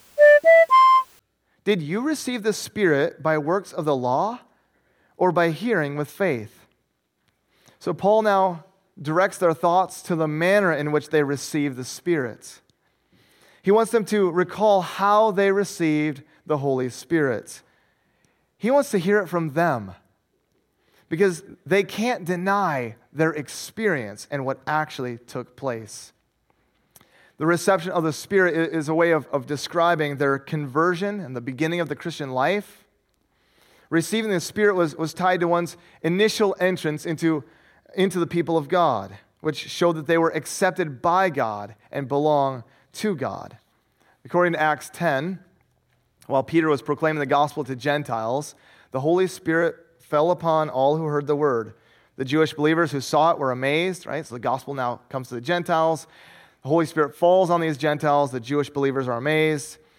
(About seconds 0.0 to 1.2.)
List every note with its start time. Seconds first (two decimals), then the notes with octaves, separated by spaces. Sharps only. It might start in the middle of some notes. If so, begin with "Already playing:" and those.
0.19 D5
0.45 E5
0.70 C6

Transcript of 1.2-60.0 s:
Did you receive the Spirit by works of the law or by hearing with faith? So Paul now directs their thoughts to the manner in which they received the Spirit. He wants them to recall how they received the Holy Spirit. He wants to hear it from them because they can't deny their experience and what actually took place. The reception of the Spirit is a way of, of describing their conversion and the beginning of the Christian life. Receiving the Spirit was, was tied to one's initial entrance into, into the people of God, which showed that they were accepted by God and belong to God. According to Acts 10, while Peter was proclaiming the gospel to Gentiles, the Holy Spirit fell upon all who heard the word. The Jewish believers who saw it were amazed, right? So the gospel now comes to the Gentiles. The Holy Spirit falls on these Gentiles. The Jewish believers are amazed.